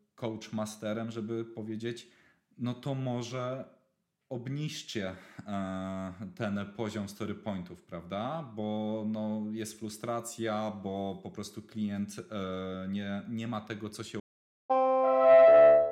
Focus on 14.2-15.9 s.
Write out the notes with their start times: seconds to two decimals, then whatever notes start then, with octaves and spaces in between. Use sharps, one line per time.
14.70 C4
15.05 E5
15.47 D2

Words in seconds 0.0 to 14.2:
coach masterem, żeby powiedzieć, no to może obniżcie e, ten poziom story pointów, prawda? Bo no, jest frustracja, bo po prostu klient e, nie, nie ma tego, co się